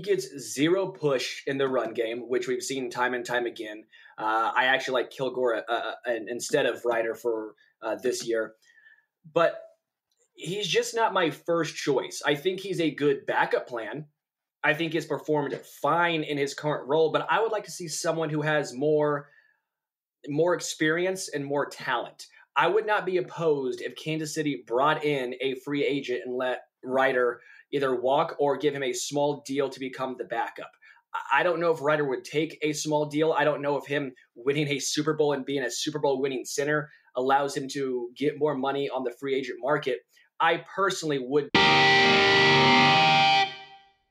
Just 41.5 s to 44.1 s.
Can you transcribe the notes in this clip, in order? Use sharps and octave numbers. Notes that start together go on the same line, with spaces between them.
G4 A#4